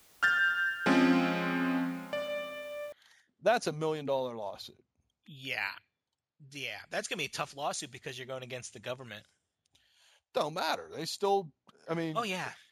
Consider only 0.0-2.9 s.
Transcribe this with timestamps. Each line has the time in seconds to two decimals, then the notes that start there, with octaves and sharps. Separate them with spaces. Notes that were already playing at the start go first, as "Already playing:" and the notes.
0.23 F6 G6 A6
0.86 F3 G#3 C4 C#4
2.13 D5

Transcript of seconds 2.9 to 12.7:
That's a million dollar lawsuit. Yeah, yeah, that's gonna be a tough lawsuit because you're going against the government. Don't matter. They still. I mean. Oh yeah,